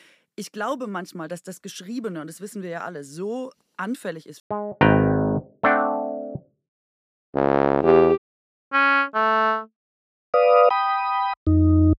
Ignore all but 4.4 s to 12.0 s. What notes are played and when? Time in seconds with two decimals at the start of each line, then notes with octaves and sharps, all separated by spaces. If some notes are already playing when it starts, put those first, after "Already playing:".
4.51 G#3
4.81 G#1 D#3 B4 G5 A#5
5.63 A3 C4 D4 F#5 G5
7.35 C#2
7.83 E2 G4
8.73 C#4
9.14 A3
10.34 B4 D5 F5 D#6
10.70 G5 B5 D#6
11.47 F2 D#4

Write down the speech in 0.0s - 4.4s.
Ich glaube manchmal, dass das Geschriebene, und das wissen wir ja alle, so anfällig ist